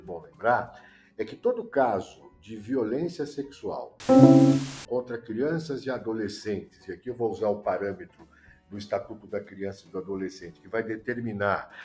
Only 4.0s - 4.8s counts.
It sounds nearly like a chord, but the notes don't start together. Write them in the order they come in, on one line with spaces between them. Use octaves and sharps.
C4 C#4 C#3 E4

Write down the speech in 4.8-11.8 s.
contra crianças e adolescentes, e aqui eu vou usar o parâmetro do Estatuto da Criança e do Adolescente, que vai determinar